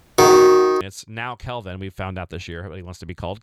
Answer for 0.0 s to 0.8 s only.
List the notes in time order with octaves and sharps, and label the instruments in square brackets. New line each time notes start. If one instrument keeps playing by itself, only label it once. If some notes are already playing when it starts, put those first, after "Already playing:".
[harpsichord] D#3 [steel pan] F#4